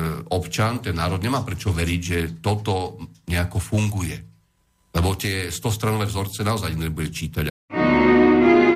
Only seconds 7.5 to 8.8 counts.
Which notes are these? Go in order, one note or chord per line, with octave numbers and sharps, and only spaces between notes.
D2 D3 F3 B3 D#4 F#4
B2 F#3 B3 F4 G#4